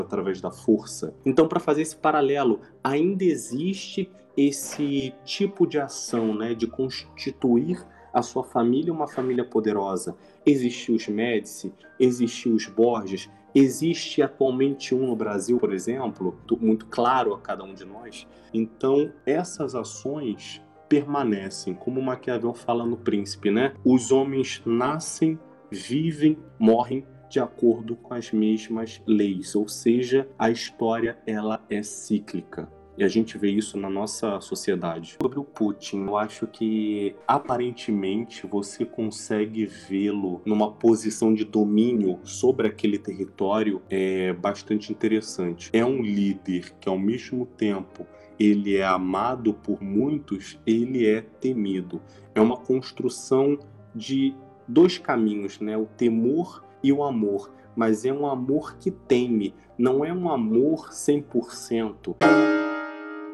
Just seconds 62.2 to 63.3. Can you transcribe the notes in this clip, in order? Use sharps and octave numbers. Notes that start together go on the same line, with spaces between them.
D4 D#4 G#4 F5